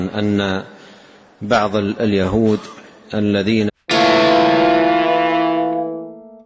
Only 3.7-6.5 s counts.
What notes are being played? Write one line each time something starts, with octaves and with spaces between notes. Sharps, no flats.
E3 A3 A#3 F4 C#5 F5